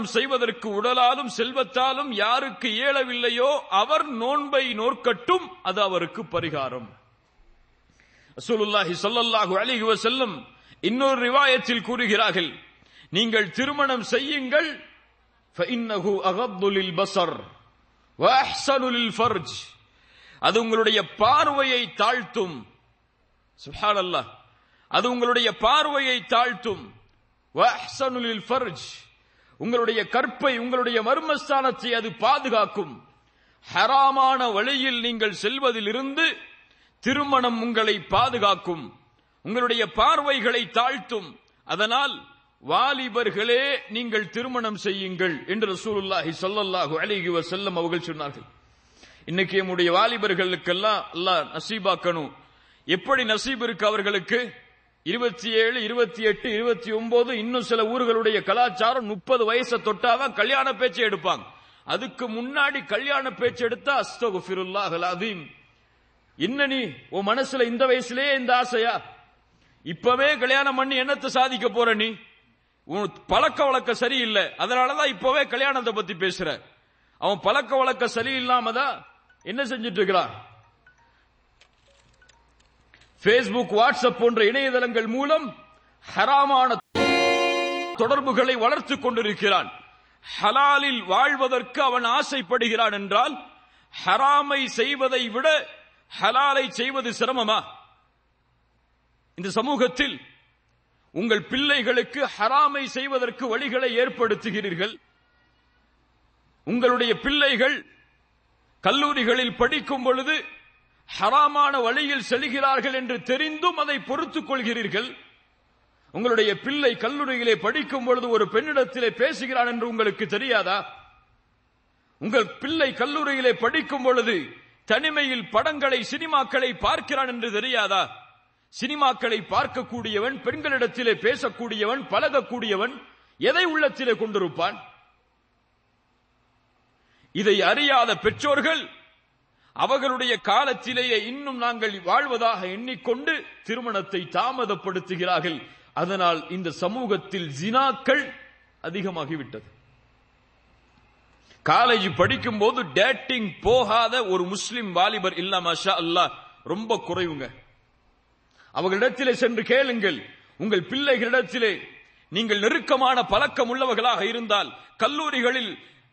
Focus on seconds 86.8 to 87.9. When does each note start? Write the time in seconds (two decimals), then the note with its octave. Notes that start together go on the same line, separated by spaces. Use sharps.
86.95 C#4 F4 F#4 A#4